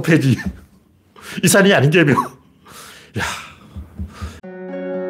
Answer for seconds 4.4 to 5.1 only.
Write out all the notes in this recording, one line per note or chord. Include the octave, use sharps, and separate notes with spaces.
F#3
C#4 F#4 C#5
F#3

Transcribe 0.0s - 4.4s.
폐지. 이 산이 아닌 게며. 야,